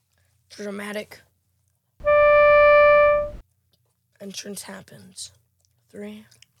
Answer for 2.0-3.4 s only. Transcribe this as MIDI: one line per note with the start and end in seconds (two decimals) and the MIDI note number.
2.07 3.27 74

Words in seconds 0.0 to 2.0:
dramatic